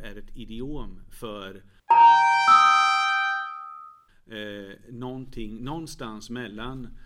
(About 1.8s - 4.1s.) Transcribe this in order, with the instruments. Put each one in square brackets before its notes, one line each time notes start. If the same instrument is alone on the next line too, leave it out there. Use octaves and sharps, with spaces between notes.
[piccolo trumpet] G5 [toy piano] A#5
[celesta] D#6 E6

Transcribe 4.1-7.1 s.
eh, någonting, någonstans mellan